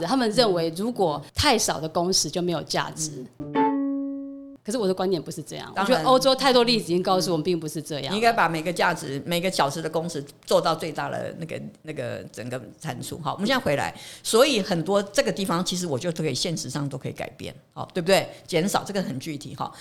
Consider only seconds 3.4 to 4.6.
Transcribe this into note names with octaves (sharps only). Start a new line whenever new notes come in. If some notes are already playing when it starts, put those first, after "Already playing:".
Already playing: D3
C#4 A4